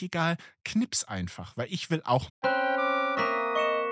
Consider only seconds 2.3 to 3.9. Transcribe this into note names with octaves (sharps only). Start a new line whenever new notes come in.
C4 C#4 G5 B5 F#6
D6
A#3 E5 C#6 D#6 A#6 B6
D#5 C#6 C#7 E7